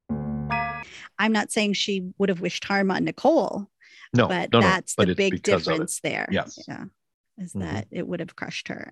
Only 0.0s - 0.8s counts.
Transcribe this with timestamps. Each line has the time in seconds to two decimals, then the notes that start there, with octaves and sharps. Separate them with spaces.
0.09 D2
0.49 F5 A#5 D6 G#6 B6 D#7